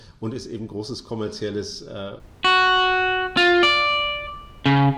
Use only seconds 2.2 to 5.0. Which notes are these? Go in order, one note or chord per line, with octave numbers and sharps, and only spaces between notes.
F#4
F4
D5
C#3